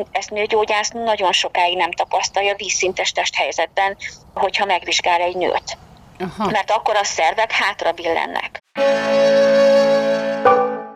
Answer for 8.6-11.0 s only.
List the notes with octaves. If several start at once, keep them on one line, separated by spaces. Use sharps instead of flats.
A3 C#4 C#5
B4 G5 D6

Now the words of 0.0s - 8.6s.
ezt nőgyógyász nagyon sokáig nem tapasztalja vízszintes testhelyzetben, hogyha megvizsgál egy nőt. Aha. mert akkor a szervek hátra billennek.